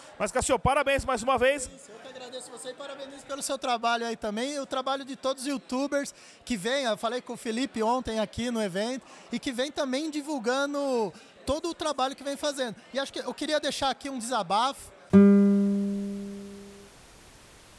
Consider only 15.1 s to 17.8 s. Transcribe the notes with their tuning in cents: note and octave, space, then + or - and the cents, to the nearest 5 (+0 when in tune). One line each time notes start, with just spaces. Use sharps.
G3 +35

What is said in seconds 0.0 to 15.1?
Mas, Cassio, parabéns mais uma vez. Eu que agradeço você e parabenizo pelo seu trabalho aí também. O trabalho de todos os youtubers que vêm. Eu falei com o Felipe ontem aqui no evento. E que vem também divulgando todo o trabalho que vem fazendo. E acho que eu queria deixar aqui um desabafo